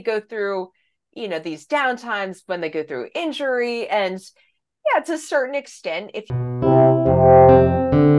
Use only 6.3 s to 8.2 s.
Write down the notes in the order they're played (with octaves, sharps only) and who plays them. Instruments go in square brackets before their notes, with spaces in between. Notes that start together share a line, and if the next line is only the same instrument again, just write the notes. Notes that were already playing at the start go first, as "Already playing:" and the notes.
Already playing: [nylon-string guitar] B2
[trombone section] C3 [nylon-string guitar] E4
[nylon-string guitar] F2 [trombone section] C3
[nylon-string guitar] C4
D3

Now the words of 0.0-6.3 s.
go through, you know, these downtimes, when they go through injury. And yeah, to a certain extent, if